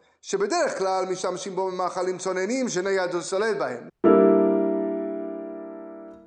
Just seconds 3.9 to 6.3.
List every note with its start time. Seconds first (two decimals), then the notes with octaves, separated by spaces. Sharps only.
4.04 G3 A#3 D4 E4 A4 A#4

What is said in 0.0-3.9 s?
שבדרך כלל משתמשים בו במאכלים צוננים שנייד שולט בהם.